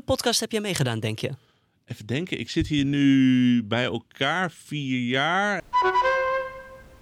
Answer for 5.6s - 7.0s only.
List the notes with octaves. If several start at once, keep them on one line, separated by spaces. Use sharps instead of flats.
B5
F#4
B5
C5